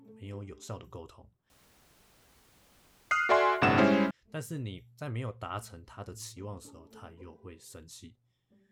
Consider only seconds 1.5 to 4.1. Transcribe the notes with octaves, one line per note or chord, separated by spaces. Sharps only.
D#6 F6 F#6 C7
F#4 A4 D5 E5 G#5 C6
G1 A2 C3 D4 F#5 E7
G3 G#3 C#4 E4 C5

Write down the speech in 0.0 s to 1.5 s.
没有有效的沟通。